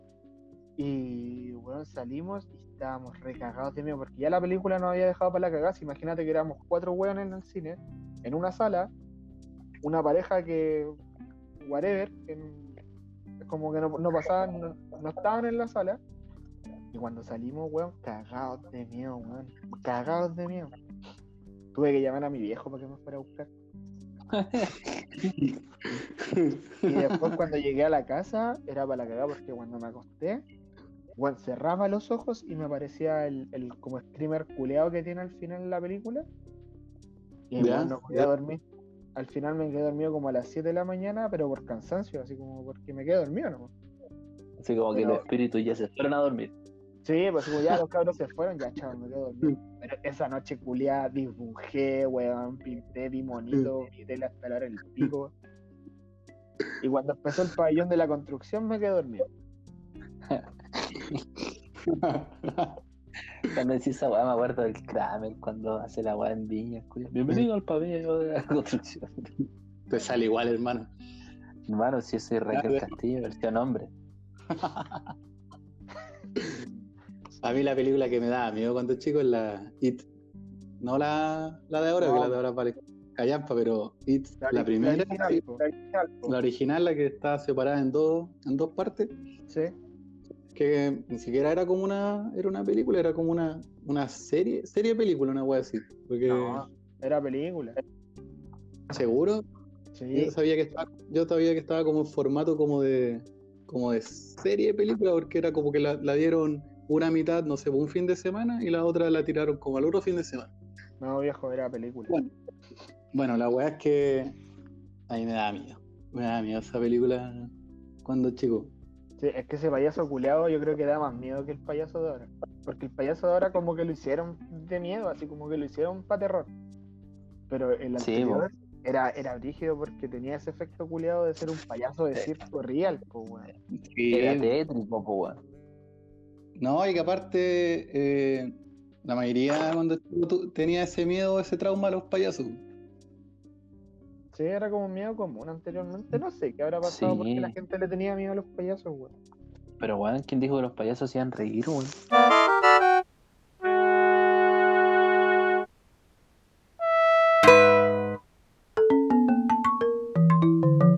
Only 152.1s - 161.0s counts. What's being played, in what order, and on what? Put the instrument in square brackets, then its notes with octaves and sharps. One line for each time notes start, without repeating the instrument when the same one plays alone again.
[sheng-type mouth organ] A#3 B3 D5 D6
E4 A4 D#5 C6 D6 F6
G4 A#4
F#4 A4 D5 B5 E6 F6
F#4 G5
[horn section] G#3 F#4
[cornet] E5
[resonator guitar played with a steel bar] G#2 B4
[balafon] A4
C#4
B3
A#3
A5
C#6
A#4
E3
C6
E4
D3
F3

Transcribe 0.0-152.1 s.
Y bueno, salimos y estábamos recagados de miedo porque ya la película nos había dejado para la cagada. Imagínate que éramos cuatro hueones en el cine, en una sala, una pareja que, whatever, que como que no, no pasaban, no, estaban en la sala. Y cuando salimos, weón, cagados de miedo, weón. Cagados de miedo. Tuve que llamar a mi viejo para que me fuera a buscar. y después cuando llegué a la casa, era para la cagada porque cuando me acosté, bueno, cerraba los ojos y me aparecía el, el como screamer culeado que tiene al final la película. Y bueno, no podía dormir al final me quedé dormido como a las 7 de la mañana, pero por cansancio, así como porque me quedé dormido, ¿no? Así como que los espíritus ya se fueron a dormir. Sí, pues como ya los cabros se fueron, ya chaval, me quedé dormido. Pero esa noche culiada dibujé, weón, pinté, vi monito, vi la hasta el pico. Y cuando empezó el pabellón de la construcción me quedé dormido. Cuando decís esa weá, me acuerdo del Kramer cuando hace la weá en Viña. Bienvenido al pabellón de la construcción. Te sale igual, hermano. Hermano, si ese soy Raquel Castillo, versión hombre. A mí la película que me daba miedo cuando chico es la It. No la, la de ahora, que la de ahora vale callampa, pero It, la, primera, la original, la original, la que está separada en dos, en dos partes. Sí que ni siquiera era como una era una película, era como una, una serie, serie película, una wea así. Porque... No, era película. ¿Seguro? Sí. Yo sabía que estaba, yo sabía que estaba como en formato como de como de serie de película, porque era como que la, dieron una mitad, no sé, un fin de semana y la otra la tiraron como al otro fin de semana. No, viejo, era película. Bueno, bueno la weá es que a mí me da miedo. Me da miedo esa película cuando chico. Sí, es que ese payaso culeado yo creo que da más miedo que el payaso de ahora. Porque el payaso de ahora como que lo hicieron de miedo, así como que lo hicieron para terror. Pero el anterior era, era brígido porque tenía ese efecto culeado de ser un payaso de circo real, pues weón. era tétrico, weón. No, y que aparte eh, la mayoría cuando tenía ese miedo, ese trauma a los payasos. Sí, era como un miedo común anteriormente. No sé qué habrá pasado porque la gente le tenía miedo a los payasos, weón. Pero, weón, ¿quién dijo que los payasos hacían reír, weón?